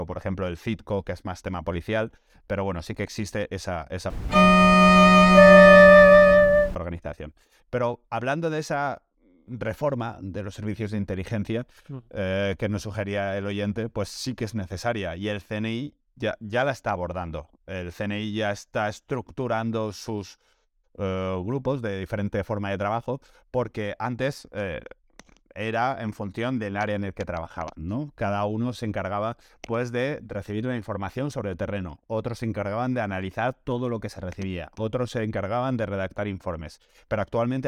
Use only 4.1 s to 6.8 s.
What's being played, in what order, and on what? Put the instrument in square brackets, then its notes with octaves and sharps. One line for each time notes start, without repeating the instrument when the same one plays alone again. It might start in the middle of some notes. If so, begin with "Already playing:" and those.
[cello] F#3 D#5
[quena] D5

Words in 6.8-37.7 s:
organización. Pero hablando de esa reforma de los servicios de inteligencia mm. eh, que nos sugería el oyente, pues sí que es necesaria y el CNI ya, ya la está abordando. El CNI ya está estructurando sus eh, grupos de diferente forma de trabajo porque antes... Era en función del área en el que trabajaban, ¿no? Cada uno se encargaba, pues, de recibir la información sobre el terreno. Otros se encargaban de analizar todo lo que se recibía. Otros se encargaban de redactar informes. Pero actualmente